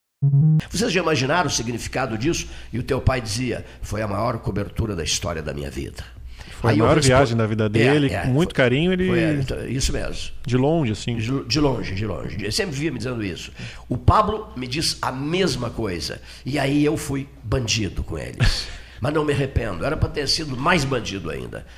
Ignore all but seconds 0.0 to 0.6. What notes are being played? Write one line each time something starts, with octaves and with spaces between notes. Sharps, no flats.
C#3
C#3
D#3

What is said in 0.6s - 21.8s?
Vocês já imaginaram o significado disso? E o teu pai dizia: foi a maior cobertura da história da minha vida. Foi Aí a maior respondo... viagem da vida dele, é, é, com muito foi, carinho, ele. Foi, é, isso mesmo. De longe, assim. De, de, longe, de longe. Ele sempre via me dizendo isso. O Pablo me diz a mesma coisa. E aí eu fui bandido com eles. mas não me arrependo. Era para ter sido mais bandido ainda.